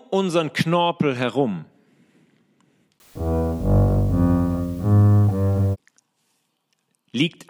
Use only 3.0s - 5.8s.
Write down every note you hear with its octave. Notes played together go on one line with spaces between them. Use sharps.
E2
G1
F2
G#2
G2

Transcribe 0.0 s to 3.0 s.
unseren Knorpel herum